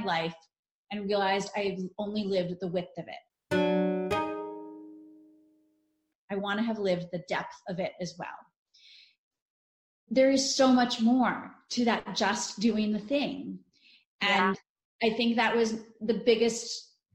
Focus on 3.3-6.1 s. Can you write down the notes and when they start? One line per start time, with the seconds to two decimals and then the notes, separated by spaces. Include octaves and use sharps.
3.51 F#3 D4
4.11 D#4 G#4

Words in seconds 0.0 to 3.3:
life and realized I've only lived the width of it.